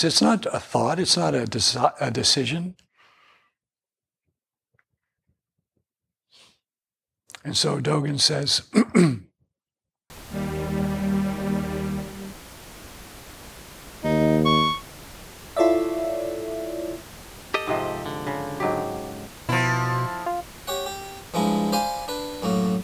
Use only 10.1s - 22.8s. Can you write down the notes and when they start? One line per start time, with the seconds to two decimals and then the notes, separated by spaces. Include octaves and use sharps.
10.28 D#2 G3
14.04 D#2 D#4
14.46 C#6
15.56 E4 F4 A4 C#5 D5 E5
17.54 G4 A4 D#5
17.67 G#2 C3 F3
18.06 D3
18.26 C#3
18.60 G#2 F#3 G4
19.49 B2 F3 E4
20.26 F4
20.67 G4 C#5 F#5
20.86 G4
21.34 G2 F3 G#3 D4 E4
21.72 C5 D5 F5 G#5 B5 C6
22.08 D4 B4
22.42 F#2 A2 A#3 F#4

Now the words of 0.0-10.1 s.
It's not a thought, it's not a, deci- a decision. And so Dogen says,